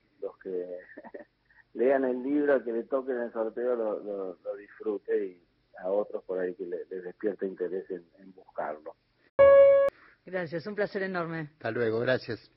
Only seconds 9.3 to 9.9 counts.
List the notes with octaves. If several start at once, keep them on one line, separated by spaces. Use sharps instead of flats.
C#5